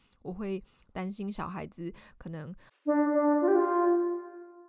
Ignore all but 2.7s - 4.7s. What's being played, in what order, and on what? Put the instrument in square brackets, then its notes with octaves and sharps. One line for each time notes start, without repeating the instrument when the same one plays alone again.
[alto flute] D4
D4
F4
G4
F4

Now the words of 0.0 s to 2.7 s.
我会担心小孩子可能